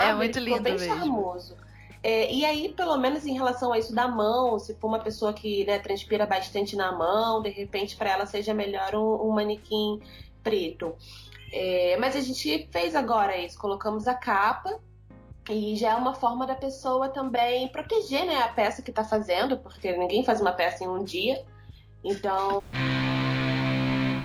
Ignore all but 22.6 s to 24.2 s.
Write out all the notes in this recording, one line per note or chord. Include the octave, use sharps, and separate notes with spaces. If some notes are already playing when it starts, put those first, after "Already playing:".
C2 C3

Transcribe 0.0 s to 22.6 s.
É muito ele lindo ficou bem mesmo. charmoso. É, e aí, pelo menos em relação a isso da mão, se for uma pessoa que né, transpira bastante na mão, de repente para ela seja melhor um, um manequim preto. É, mas a gente fez agora isso, colocamos a capa e já é uma forma da pessoa também proteger né, a peça que está fazendo, porque ninguém faz uma peça em um dia. Então.